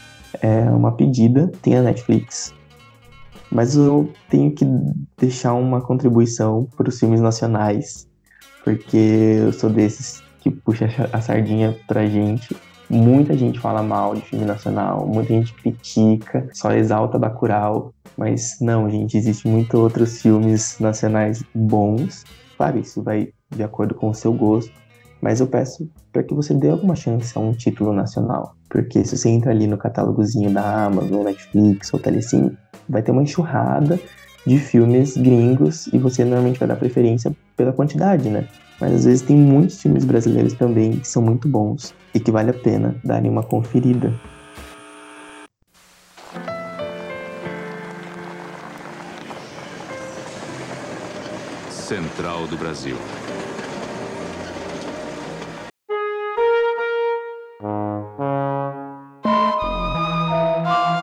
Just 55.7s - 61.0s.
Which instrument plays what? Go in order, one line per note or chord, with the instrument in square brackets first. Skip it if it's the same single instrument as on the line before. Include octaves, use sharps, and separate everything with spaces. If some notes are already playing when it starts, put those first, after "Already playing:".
[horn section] G#4
A#4
A#4
[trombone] G#2
C#3
[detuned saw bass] A3 [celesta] D#5 B5 [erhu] C6
[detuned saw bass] F1 [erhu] D#6
[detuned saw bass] E3
[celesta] E5 F5 A#5
[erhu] F5 [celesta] C6 D6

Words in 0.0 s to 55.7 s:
É uma pedida, tem a Netflix. Mas eu tenho que deixar uma contribuição para os filmes nacionais, porque eu sou desses que puxa a sardinha pra gente. Muita gente fala mal de filme nacional, muita gente critica, só exalta Bacurau, mas não, gente, existe muitos outros filmes nacionais bons. Claro, isso vai de acordo com o seu gosto, mas eu peço para que você dê alguma chance a um título nacional, porque se você entra ali no catálogozinho da Amazon, Netflix ou Telecine, vai ter uma enxurrada de filmes gringos e você normalmente vai dar preferência pela quantidade, né? Mas às vezes tem muitos filmes brasileiros também que são muito bons e que vale a pena darem uma conferida. Central do Brasil.